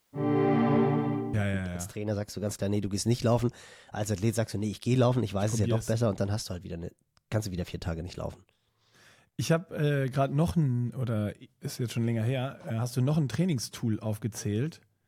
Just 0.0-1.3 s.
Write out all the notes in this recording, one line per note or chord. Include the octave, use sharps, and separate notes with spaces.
A#2 D3 G4